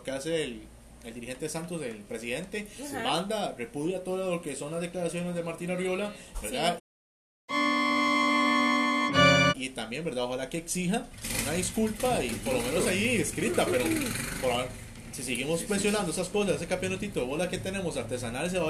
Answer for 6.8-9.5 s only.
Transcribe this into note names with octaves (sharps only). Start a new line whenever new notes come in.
B3 D4 C6 C#6
F2 C#3 C#5 D5 D6 F#6